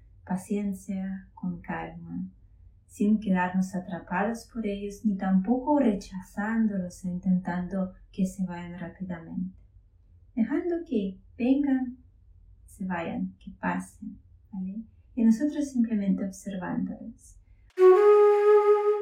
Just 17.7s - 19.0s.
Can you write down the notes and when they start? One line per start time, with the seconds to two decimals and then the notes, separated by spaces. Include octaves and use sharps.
17.79 F#4
17.94 G#4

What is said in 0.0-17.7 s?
paciencia, con calma, sin quedarnos atrapados por ellos ni tampoco rechazándolos e intentando que se vayan rápidamente, dejando que vengan, se vayan, que pasen, ¿vale? Y nosotros simplemente observándolos,